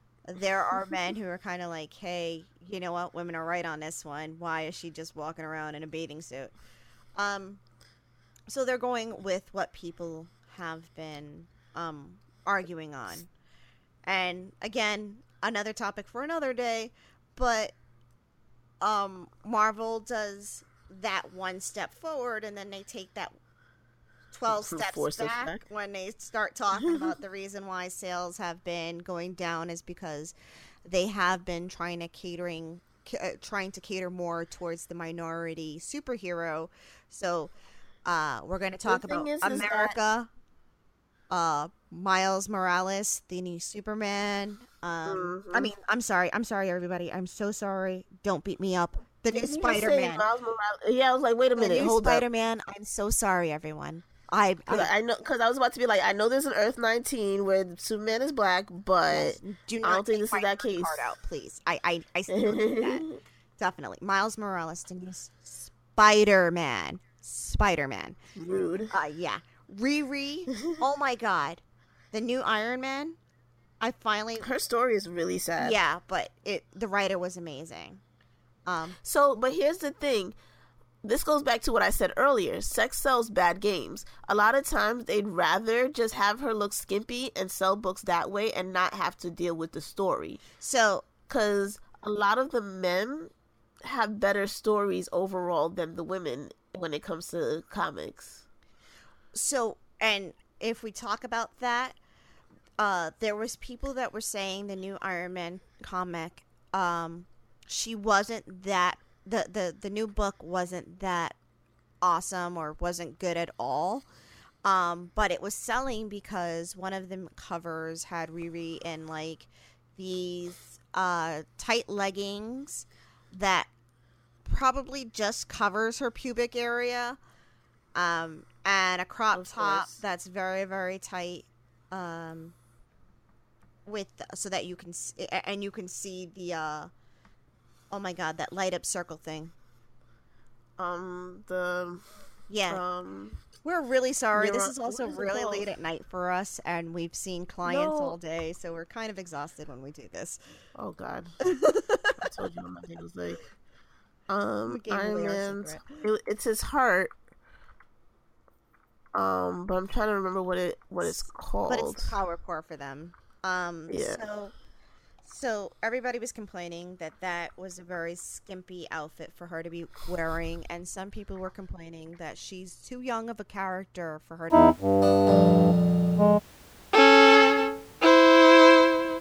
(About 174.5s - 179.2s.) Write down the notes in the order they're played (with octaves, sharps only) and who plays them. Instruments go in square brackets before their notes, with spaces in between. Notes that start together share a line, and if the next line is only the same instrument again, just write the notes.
[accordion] E2 D#4 E4
G2
[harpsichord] B3 D4
A#1 F2 G3
[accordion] G#3
[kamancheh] C#4 A4
E4 C5